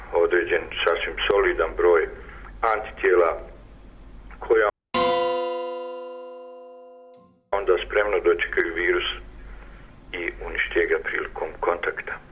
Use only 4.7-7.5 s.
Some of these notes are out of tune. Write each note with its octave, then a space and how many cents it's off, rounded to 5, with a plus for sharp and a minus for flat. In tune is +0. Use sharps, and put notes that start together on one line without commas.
B3 +40 F4 +0 B5 +0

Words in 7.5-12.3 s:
onda spremno dočekaju virus i uništije ga prilikom kontakta.